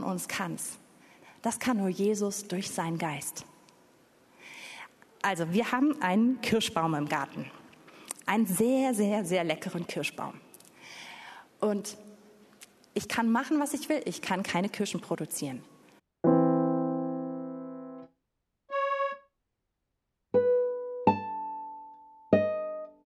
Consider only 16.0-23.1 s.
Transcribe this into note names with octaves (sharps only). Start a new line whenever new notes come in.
E3 C4
C#5
B4
A5
D#5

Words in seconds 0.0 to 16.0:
uns kann's. Das kann nur Jesus durch seinen Geist. Also, wir haben einen Kirschbaum im Garten einen sehr, sehr, sehr leckeren Kirschbaum. Und ich kann machen, was ich will. Ich kann keine Kirschen produzieren.